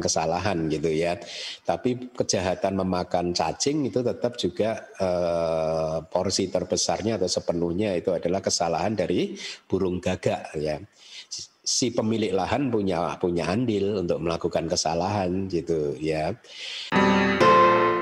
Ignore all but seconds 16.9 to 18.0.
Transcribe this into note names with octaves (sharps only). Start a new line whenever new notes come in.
F2 B2 G3
A#1 F4 A4 C5